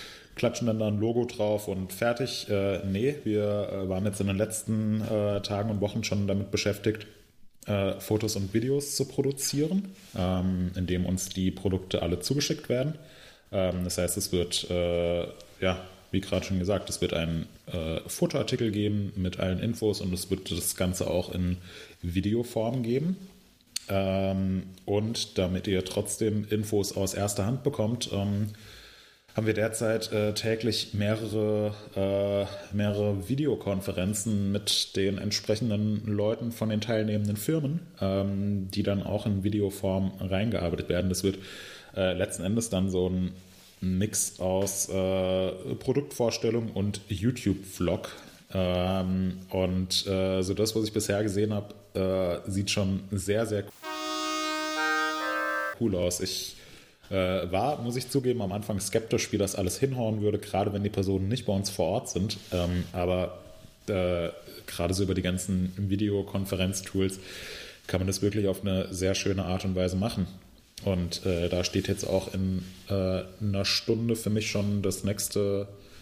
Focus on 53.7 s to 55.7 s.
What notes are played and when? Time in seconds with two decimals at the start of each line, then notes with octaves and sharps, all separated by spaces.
53.85 D#4 F#4
54.76 A#4 D#5 G5
55.20 C5 D5 E5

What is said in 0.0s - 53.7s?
klatschen dann da ein Logo drauf und fertig. Äh, nee, wir äh, waren jetzt in den letzten äh, Tagen und Wochen schon damit beschäftigt, äh, Fotos und Videos zu produzieren, ähm, indem uns die Produkte alle zugeschickt werden. Ähm, das heißt, es wird, äh, ja, wie gerade schon gesagt, es wird einen äh, Fotoartikel geben mit allen Infos und es wird das Ganze auch in Videoform geben. Ähm, und damit ihr trotzdem Infos aus erster Hand bekommt, ähm, haben wir derzeit äh, täglich mehrere, äh, mehrere Videokonferenzen mit den entsprechenden Leuten von den teilnehmenden Firmen, ähm, die dann auch in Videoform reingearbeitet werden. Das wird äh, letzten Endes dann so ein Mix aus äh, Produktvorstellung und YouTube-Vlog. Ähm, und äh, so das, was ich bisher gesehen habe, äh, sieht schon sehr, sehr